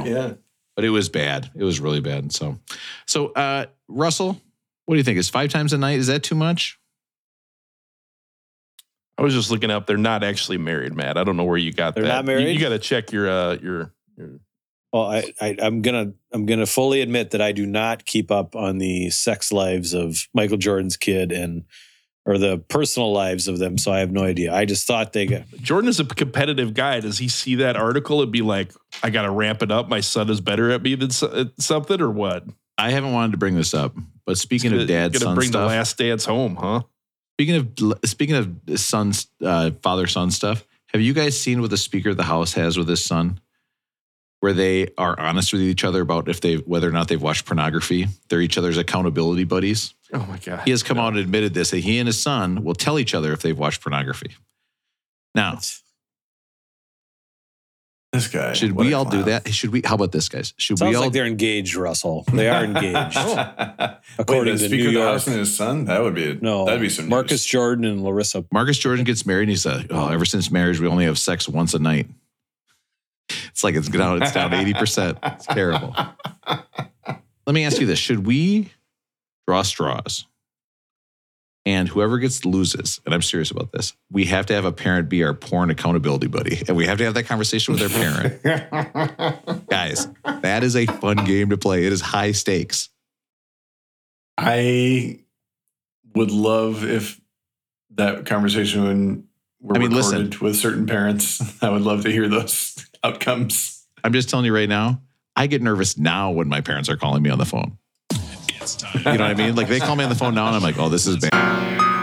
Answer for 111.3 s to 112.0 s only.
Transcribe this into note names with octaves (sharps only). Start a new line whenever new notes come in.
C2 A#2 F#3 F6
D#6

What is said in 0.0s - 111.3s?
the, yeah. but it was bad. It was really bad. So, so uh, Russell, what do you think? Is five times a night is that too much? I was just looking up. They're not actually married, Matt. I don't know where you got They're that. not married? You, got to check your uh your your. Well, I, I I'm gonna I'm gonna fully admit that I do not keep up on the sex lives of Michael Jordan's kid and or the personal lives of them, so I have no idea. I just thought they got Jordan is a competitive guy. Does he see that article and be like, "I got to ramp it up. My son is better at me than so- something," or what? I haven't wanted to bring this up, but speaking Gonna- of dad gonna son bring the last dance home, huh? speaking of speaking of son uh, father son stuff, have you guys seen what the Speaker of the House has with his son? Where they are honest with each other about if they whether or not they've watched pornography. They're each other's accountability buddies. Oh my god. He has come out and admitted this that he and his son will tell each other if they've watched pornography. Now, This guy. should we a all do that? Should we? How about this, guys? Should sounds we all? like they're engaged, Russell. They are engaged. Oh. Wait, According the to Speaker New of the York. House and his son? That would be no, That'd be some Marcus news. Jordan and Larissa. Marcus Jordan gets married and he's like, oh, ever since marriage, we only have sex once a night. It's like it's down, it's down 80%. It's terrible. Let me ask you this. Should we draw straws? And whoever gets loses, and I'm serious about this, we have to have a parent be our porn accountability buddy. And we have to have that conversation with our parent. Guys, that is a fun game to play. It is high stakes. I would love if that conversation were I mean, listen. recorded with certain parents. I would love to hear those outcomes. I'm just telling you right now, I get nervous now when my parents are calling me on the phone. It's time. You know what I mean? Like they call me on the phone now and I'm like, oh, this is Let's